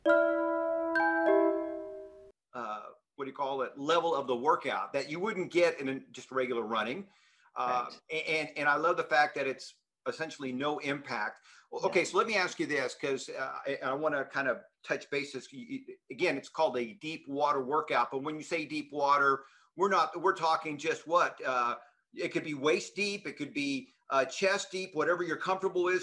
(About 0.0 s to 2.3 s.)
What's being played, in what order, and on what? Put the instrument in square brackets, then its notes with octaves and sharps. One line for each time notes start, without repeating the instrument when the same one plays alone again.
[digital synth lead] E4 [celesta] D5 F6
[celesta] G#5 G6
G4 D#5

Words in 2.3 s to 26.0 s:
uh, what do you call it, level of the workout that you wouldn't get in just regular running. Uh, right. and, and I love the fact that it's essentially no impact. Okay, so let me ask you this because uh, I, I want to kind of touch bases. Again, it's called a deep water workout, but when you say deep water, we're not, we're talking just what? Uh, it could be waist deep, it could be uh, chest deep, whatever you're comfortable is,